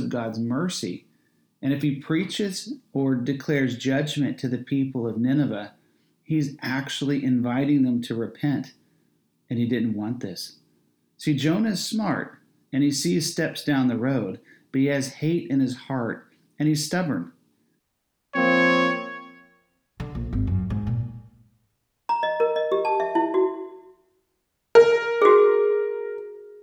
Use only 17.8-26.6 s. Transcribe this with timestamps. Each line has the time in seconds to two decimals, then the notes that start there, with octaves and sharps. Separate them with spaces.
18.35 F3 A#3 C4 C#5
20.00 D3
20.15 A#1
20.33 G#1
20.47 F#2
20.70 G#2
20.87 A#2
22.09 A#5
22.23 D#5
22.40 A#4
22.56 D#5
22.72 G4
22.85 A5
23.00 E5
23.15 E4
23.34 F#4
24.75 A#4
25.22 F#4 G#4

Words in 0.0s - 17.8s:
of God's mercy, and if he preaches or declares judgment to the people of Nineveh, he's actually inviting them to repent, and he didn't want this. See, Jonah is smart, and he sees steps down the road, but he has hate in his heart, and he's stubborn.